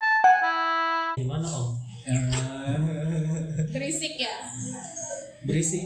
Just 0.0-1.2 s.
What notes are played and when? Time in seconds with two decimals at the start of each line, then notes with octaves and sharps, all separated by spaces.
0.02 A5
0.24 F#5 G#5
0.43 E4